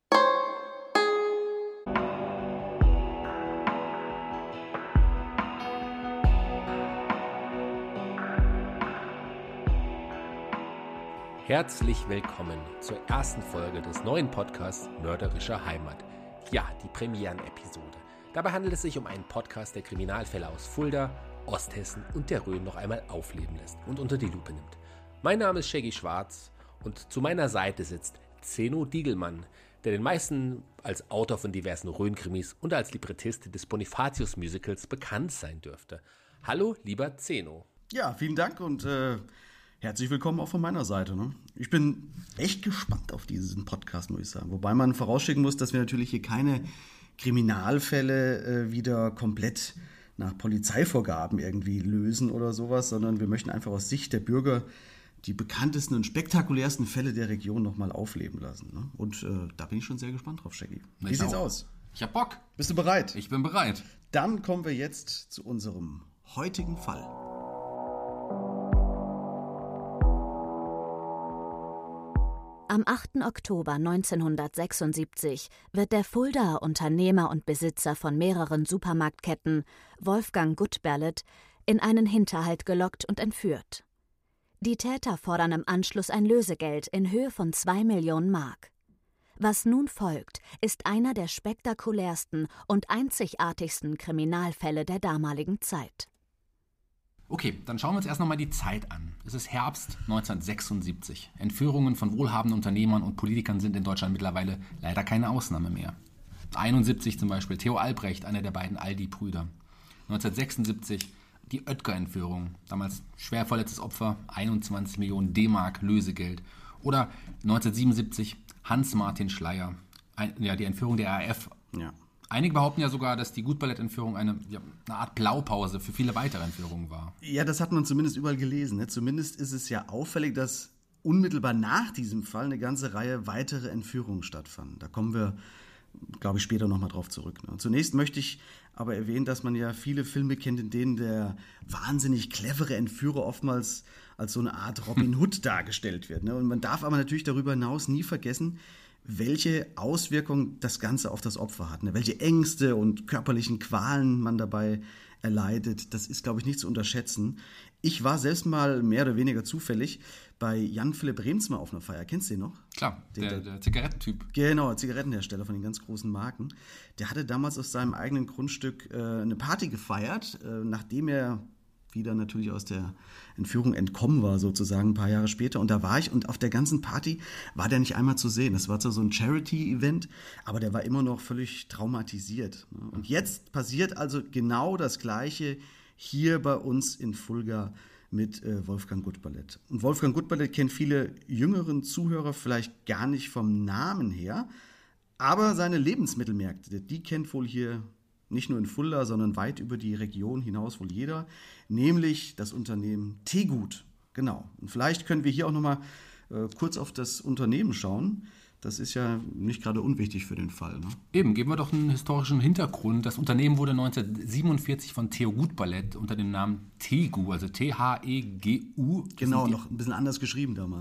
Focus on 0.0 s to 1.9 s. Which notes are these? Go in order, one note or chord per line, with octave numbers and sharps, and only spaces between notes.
C5 C#5
G#4